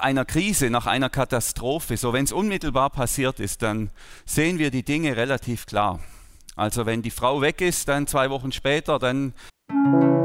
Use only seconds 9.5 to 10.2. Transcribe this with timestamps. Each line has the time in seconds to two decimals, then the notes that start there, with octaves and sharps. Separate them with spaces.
9.69 A3 C#4
9.85 C#3
9.93 E3
10.01 A3